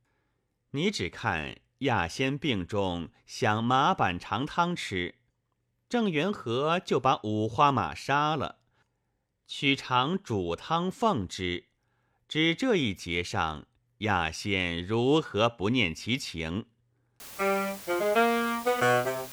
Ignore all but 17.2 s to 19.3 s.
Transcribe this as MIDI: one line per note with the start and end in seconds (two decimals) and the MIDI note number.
17.39 17.70 55
17.88 17.99 53
18.01 18.13 56
18.16 18.58 58
18.66 18.78 59
18.81 18.99 47
19.05 19.21 48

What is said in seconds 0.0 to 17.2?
你只看亚仙病中想马板长汤吃，郑元和就把五花马杀了。取尝煮汤奉之，指这一节上，亚仙如何不念其情？